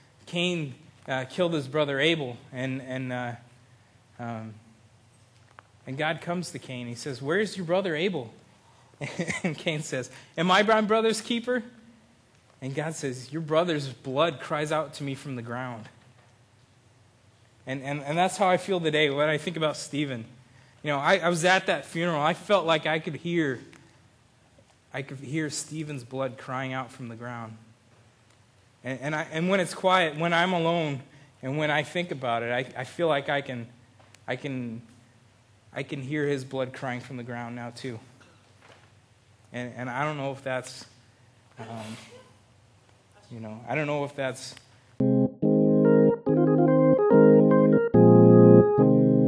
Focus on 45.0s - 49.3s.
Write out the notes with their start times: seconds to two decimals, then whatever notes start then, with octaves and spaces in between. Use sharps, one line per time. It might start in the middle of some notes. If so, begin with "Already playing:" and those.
Already playing: C3 G#3 C4
45.42 D#3 G#3 C4
45.85 A#4
46.26 D#3 C4 G#4
46.37 F4
46.47 G#4
46.58 F4
46.68 C5
46.98 G#4
47.10 D#3 G#3 C4 A#4
47.51 C5
47.73 A#4
47.94 A#2 F3 G#3 C4 G#4
48.78 C3 D#3 G#3 C4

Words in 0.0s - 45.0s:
Cain uh, killed his brother Abel, and, and, uh, um, and God comes to Cain. He says, Where's your brother Abel? and Cain says, Am I my brother's keeper? And God says, Your brother's blood cries out to me from the ground. And, and, and that's how I feel today when I think about Stephen. You know, I, I was at that funeral. I felt like I could hear, I could hear Stephen's blood crying out from the ground. And, and, I, and when it's quiet, when I'm alone, and when I think about it, I, I feel like I can, I can, I can hear his blood crying from the ground now too. And, and I don't know if that's, um, you know, I don't know if that's